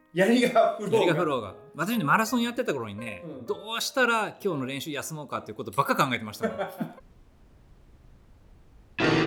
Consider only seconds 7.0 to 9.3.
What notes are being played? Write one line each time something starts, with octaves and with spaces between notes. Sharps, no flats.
A#1 B2 D#3 E4 G4 A4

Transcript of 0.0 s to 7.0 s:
槍が降ろうが。槍が降ろうが。私ねマラソンやってた頃にね、うん。どうしたら今日の練習休もうかっていうことばっか考えてましたもん